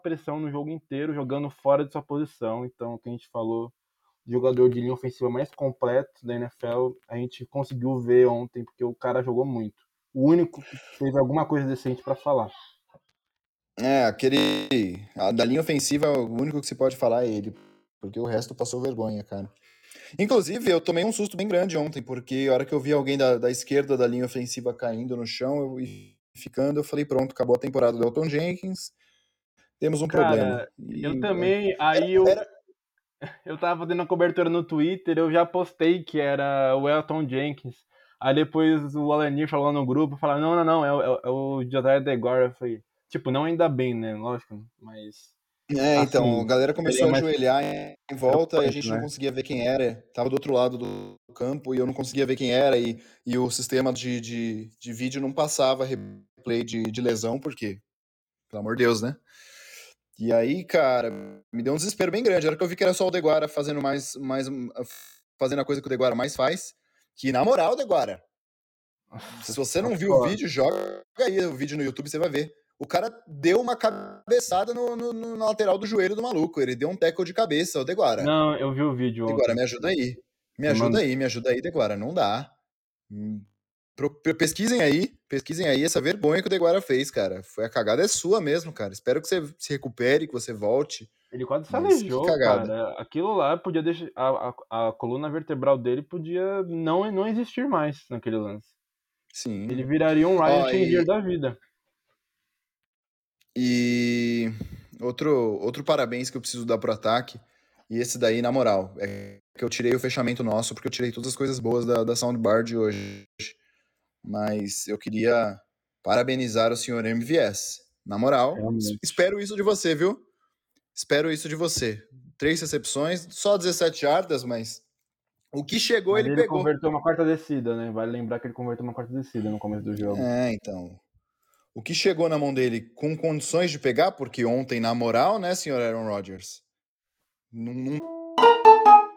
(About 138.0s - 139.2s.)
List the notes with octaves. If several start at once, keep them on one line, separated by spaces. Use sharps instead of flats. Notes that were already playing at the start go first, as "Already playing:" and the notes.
Already playing: E4
B5
A#4 A#5
A4 A5
G#4 G#5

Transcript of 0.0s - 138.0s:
pressão no jogo inteiro, jogando fora de sua posição. Então, o que a gente falou, jogador de linha ofensiva mais completo da NFL, a gente conseguiu ver ontem, porque o cara jogou muito. O único que fez alguma coisa decente para falar. É, aquele. Da linha ofensiva, o único que se pode falar é ele. Porque o resto passou vergonha, cara. Inclusive, eu tomei um susto bem grande ontem, porque a hora que eu vi alguém da, da esquerda da linha ofensiva caindo no chão e ficando, eu falei, pronto, acabou a temporada do Elton Jenkins, temos um Cara, problema. E, eu também, aí eu... Era... Eu tava fazendo a cobertura no Twitter, eu já postei que era o Elton Jenkins. Aí depois o Alanir falou no grupo, falou, não, não, não, é, é, é o Josiah DeGore. Eu falei, tipo, não ainda bem, né, lógico, mas É, então, assim, a galera começou a ajoelhar em, em volta e a gente né? não conseguia ver quem era. Tava do outro lado do campo e eu não conseguia ver quem era. E, e o sistema de, de, de vídeo não passava replay de, de lesão, porque, pelo amor de Deus, né? E aí, cara, me deu um desespero bem grande. A hora que eu vi que era só o Deguara fazendo mais, mais fazendo a coisa que o Deguara mais faz, que na moral, Deguara, se você não viu o vídeo, joga aí o vídeo no YouTube, você vai ver. O cara deu uma cabeçada no, no, no, lateral do joelho do maluco. Ele deu um tackle de cabeça, o Deguara. Não, eu vi o vídeo. Deguara, me ajuda aí. Me ajuda aí, me ajuda aí, Deguara. Não dá. Pesquisem aí, pesquisem aí essa vergonha que o Deguara fez, cara. Foi a cagada é sua mesmo, cara. Espero que você se recupere, que você volte. Ele quase se aleijou, cara. Aquilo lá podia deixar. A, a, a, coluna vertebral dele podia não, não existir mais naquele lance. Sim. Ele viraria um Riot oh, e... da vida. E outro, outro parabéns que eu preciso dar pro ataque, e esse daí, na moral, é que eu tirei o fechamento nosso, porque eu tirei todas as coisas boas da, da soundbar de hoje. Mas eu queria parabenizar o senhor MVS. Na moral, Realmente. espero isso de você, viu? Espero isso de você. Três recepções, só 17 jardas, mas o que chegou mas ele, ele pegou. Ele converteu uma quarta descida, né? Vale lembrar que ele converteu uma quarta descida no começo do jogo. É, então o que chegou na mão dele com condições de pegar, porque ontem, na moral, né, senhor Aaron Rodgers? Não, não